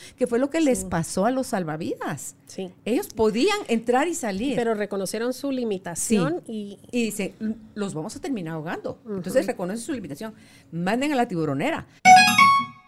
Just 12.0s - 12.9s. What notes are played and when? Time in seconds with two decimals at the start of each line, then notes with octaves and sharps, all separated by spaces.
12.05 F#5
12.16 G#5
12.27 D#6
12.38 C#6